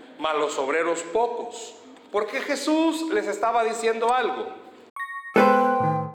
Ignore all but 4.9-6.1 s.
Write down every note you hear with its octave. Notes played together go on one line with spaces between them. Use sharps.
C#6 A#6
G#3 B3 A4 B4 C5 G5 F#6
A2 D#3